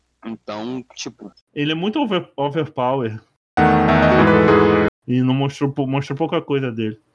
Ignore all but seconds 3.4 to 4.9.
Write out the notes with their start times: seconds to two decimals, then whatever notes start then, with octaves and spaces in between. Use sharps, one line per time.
3.57 E2 D#3 A3 F#5
3.88 E2 D#3 A3 E5
4.02 D#5
4.11 F#4
4.18 G#2 E3 G#3 G#4
4.27 B4
4.33 A4
4.48 G#2 E3 G#3 G#4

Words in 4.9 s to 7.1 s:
e não mostrou, mostrou pouca coisa dele.